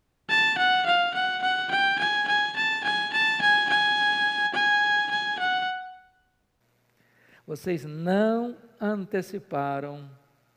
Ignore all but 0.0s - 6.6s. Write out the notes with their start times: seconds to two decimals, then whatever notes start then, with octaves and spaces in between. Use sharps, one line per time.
0.29 A5
0.58 F#5
0.86 F5
1.14 F#5
1.42 F#5
1.71 G5
1.99 G#5
2.28 G#5
2.56 A5
2.84 G#5
3.13 A5
3.42 G#5
3.69 G#5
4.54 G#5
5.11 G#5
5.40 F#5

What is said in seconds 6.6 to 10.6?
Vocês não anteciparam